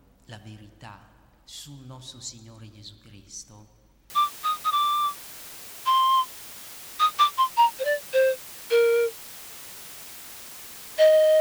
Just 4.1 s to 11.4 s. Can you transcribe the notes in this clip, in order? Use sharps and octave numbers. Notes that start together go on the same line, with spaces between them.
D6
D#6
D#6
D6
C6
D#6
D6
C6
A#5
C5
D5
C5
A#4
D#5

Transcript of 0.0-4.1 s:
la verità sul nostro Signore Gesù Cristo,